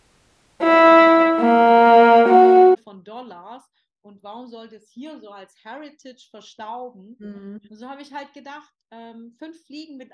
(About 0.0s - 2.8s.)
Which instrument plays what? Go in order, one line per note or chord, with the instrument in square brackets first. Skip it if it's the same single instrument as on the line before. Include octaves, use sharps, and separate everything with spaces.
[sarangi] E4
A#3
F#4